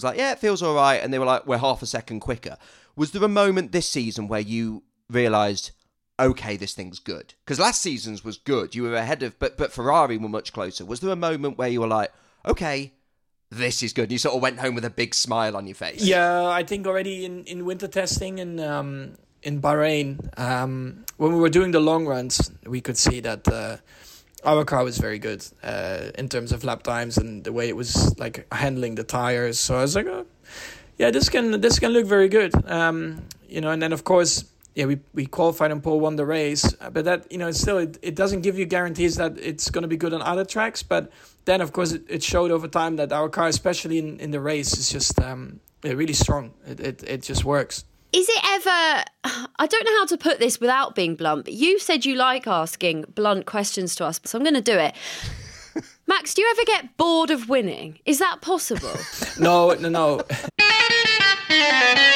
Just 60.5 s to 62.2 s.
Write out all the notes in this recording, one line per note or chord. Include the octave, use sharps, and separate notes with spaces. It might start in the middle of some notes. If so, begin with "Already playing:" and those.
G#4
A4
A#4
A#4
A4
G4
D#4
D4
C4
B3
C#4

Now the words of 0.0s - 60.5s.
like, "Yeah, it feels all right," and they were like, "We're half a second quicker." Was there a moment this season where you realised, okay, this thing's good? Because last season's was good, you were ahead of, but but Ferrari were much closer. Was there a moment where you were like, okay, this is good. And you sort of went home with a big smile on your face. Yeah, I think already in, in winter testing and um, in Bahrain, um, when we were doing the long runs, we could see that uh, our car was very good uh, in terms of lap times and the way it was like handling the tires. So I was like, oh, yeah, this can this can look very good. Um, you know, and then of course, yeah, we, we qualified and pole won the race, but that you know, still it, it doesn't give you guarantees that it's going to be good on other tracks. But then of course, it, it showed over time that our car, especially in, in the race, is just um, really strong. It, it it just works. Is it ever? I don't know how to put this without being blunt, but you said you like asking blunt questions to us, so I'm going to do it. Max, do you ever get bored of winning? Is that possible? no, no, no.